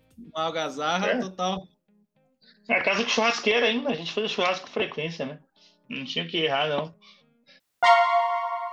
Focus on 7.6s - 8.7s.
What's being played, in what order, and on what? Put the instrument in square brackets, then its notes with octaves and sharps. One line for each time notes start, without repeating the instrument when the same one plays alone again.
[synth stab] F5 A#5 C6 C#6